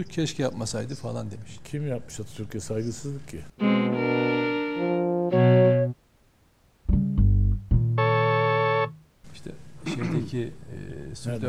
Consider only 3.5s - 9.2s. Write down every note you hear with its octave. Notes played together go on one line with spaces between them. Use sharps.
B2 G#3 C4
D4 A#4
F3
B2 F#3 C#5
C#3 G3
G1
A#2 D#3
A4 C#5